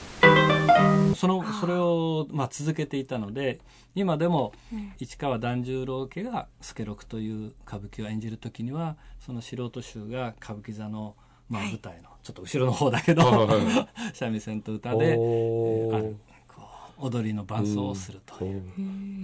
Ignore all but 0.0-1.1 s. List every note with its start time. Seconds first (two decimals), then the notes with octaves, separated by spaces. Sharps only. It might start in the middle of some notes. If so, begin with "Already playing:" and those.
0.23 G2 D#3 G3 B4
0.36 C5
0.50 D5
0.69 F5
0.75 G2 D#3 G3 D#5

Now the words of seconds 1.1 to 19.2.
その、それを、まあ、続けていたので、今でも、市川團十郎家が助六という歌舞伎を演じるときには、その素人衆が歌舞伎座の、まあ、舞台の、ちょっと後ろの方だけど、三味線と歌で、えー、ある踊りの伴奏をするという。